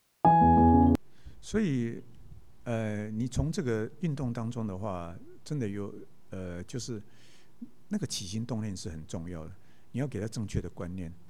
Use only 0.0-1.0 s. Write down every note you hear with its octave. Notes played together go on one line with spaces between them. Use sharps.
E3 G#5
E2
E2
C#3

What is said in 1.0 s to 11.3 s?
所以，呃，你从这个运动当中的话，真的有呃，就是。那个起心动念是很重要的，你要给他正确的观念，